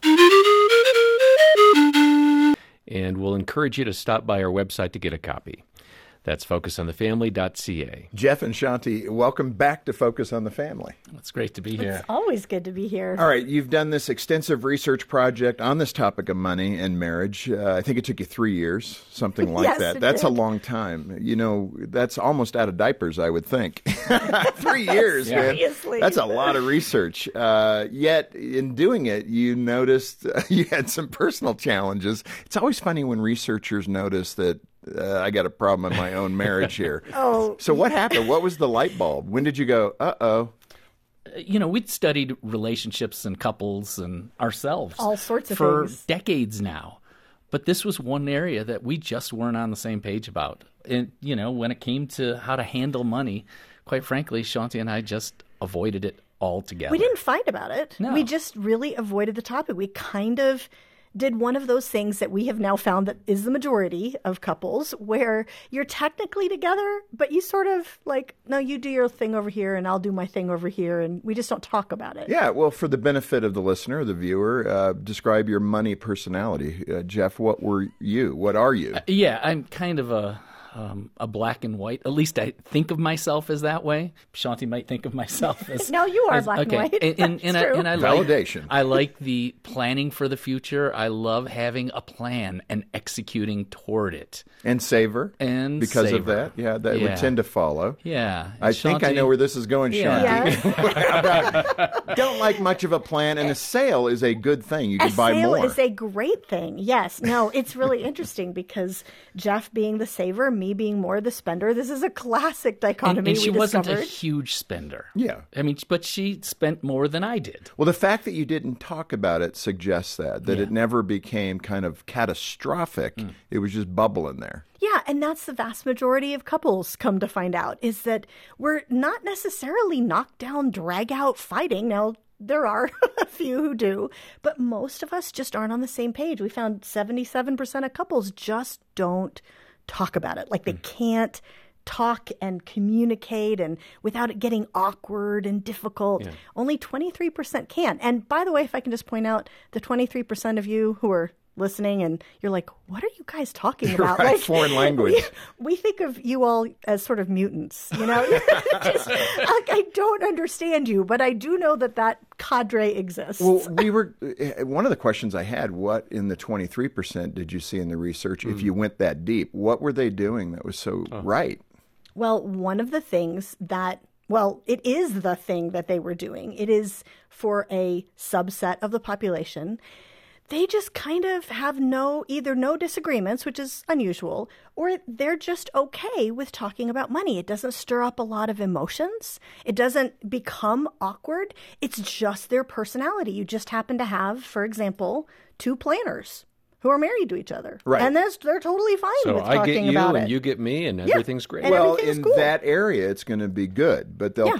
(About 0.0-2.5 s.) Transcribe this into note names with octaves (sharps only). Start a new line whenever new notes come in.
D#4
F4
G4
G#4
A#4
C5
A#4
C5
D#5
G#4
D4
D4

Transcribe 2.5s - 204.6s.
And we'll encourage you to stop by our website to get a copy. That's focusonthefamily.ca. Jeff and Shaunti, welcome back to Focus on the Family. It's great to be here. It's always good to be here. All right, you've done this extensive research project on this topic of money and marriage. Uh, I think it took you three years, something like yes, that. That's did. a long time. You know, that's almost out of diapers, I would think. three years, man. Seriously. That's a lot of research. Uh, yet, in doing it, you noticed uh, you had some personal challenges. It's always funny when researchers notice that uh, I got a problem in my own marriage here. oh. So what happened? What was the light bulb? When did you go, uh oh? You know, we'd studied relationships and couples and ourselves All sorts of for things. decades now. But this was one area that we just weren't on the same page about. And, you know, when it came to how to handle money, quite frankly, Shaunti and I just avoided it altogether. We didn't fight about it. No. We just really avoided the topic. We kind of did one of those things that we have now found that is the majority of couples where you're technically together, but you sort of like, no, you do your thing over here and I'll do my thing over here. And we just don't talk about it. Yeah, well, for the benefit of the listener, the viewer, uh, describe your money personality. Uh, Jeff, what were you? What are you? Yeah, I'm kind of a um, a black and white. At least I think of myself as that way. Shaunti might think of myself as No, you are as- black and okay. white. And, and, and I, true. and I like Validation. I like the planning for the future. I love having a plan and executing toward it. And savor. And because of that, yeah, that Yeah. would tend to follow. Yeah, I think I know where this is going, Yeah. Shaunti. Don't like much of a plan, and a sale is a good thing. You A can buy sale more. is a great thing. Yes. No, it's really interesting because Jeff being the saver, me me being more the spender. This is a classic dichotomy. And, and she we wasn't a huge spender. Yeah. I mean, but she spent more than I did. Well, the fact that you didn't talk about it suggests that that Yeah. it never became kind of catastrophic. Hmm. It was just bubbling there. Yeah, and that's the vast majority of couples come to find out is that we're not necessarily knocked down, drag out fighting. Now, there are a few who do, but most of us just aren't on the same page. We found 77% of couples just don't talk about it. Like they hmm. can't talk and communicate and without it getting awkward and difficult. Only 23% can. And by the way, if I can just point out the 23% of you who are listening and you're like, what are you guys talking about? Right, Like, foreign language. We, we think of you all as sort of mutants, you know? Just, like, I don't understand you, but I do know that that cadre exists. Well, we were uh, one of the questions I had. What in the twenty three percent did you see in the research? If you went that deep, what were they doing that was so right? Well, one of the things that, well, it is the thing that they were doing. It is for a subset of the population. They just kind of have no, either no disagreements, which is unusual, or they're just okay with talking about money. It doesn't stir up a lot of emotions. It doesn't become awkward. It's just their personality. You just happen to have, for example, two planners who are married to each other. Right. And that's, they're totally fine So with I talking get you about and it. you get me, and everything's great. And well, everything's in cool. that area, it's going to be good, but there'll Yeah.